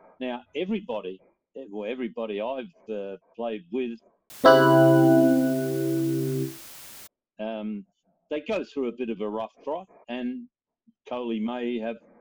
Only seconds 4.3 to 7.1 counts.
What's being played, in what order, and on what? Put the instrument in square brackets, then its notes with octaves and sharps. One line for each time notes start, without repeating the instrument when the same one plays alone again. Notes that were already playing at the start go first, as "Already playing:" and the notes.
[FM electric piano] C#3 C4 E4 G4 F#6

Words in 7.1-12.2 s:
um, they go through a bit of a rough trot, and Kohli may have